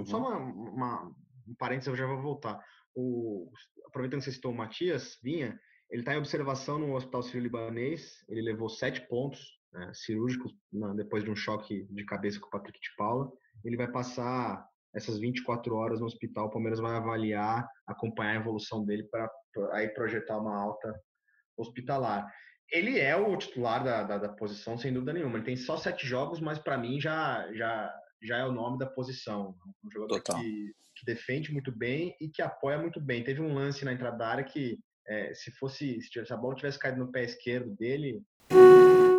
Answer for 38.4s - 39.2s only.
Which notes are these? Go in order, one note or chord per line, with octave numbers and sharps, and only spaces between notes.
F#4